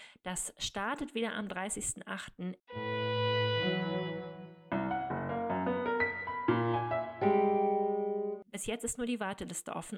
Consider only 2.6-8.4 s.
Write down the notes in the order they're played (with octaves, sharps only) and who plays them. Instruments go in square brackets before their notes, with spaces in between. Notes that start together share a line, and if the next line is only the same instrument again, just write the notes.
[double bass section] A2 [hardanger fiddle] B4
[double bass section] E3 F#3
[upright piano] C2
F#5
F#1
A#3
F#2
B3
A#4
B6
B5
A#2
G#5
E5
[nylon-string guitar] G3 G#3 G4